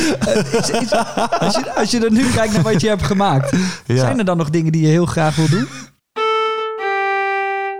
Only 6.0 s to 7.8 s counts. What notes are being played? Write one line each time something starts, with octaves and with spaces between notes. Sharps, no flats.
A4
G4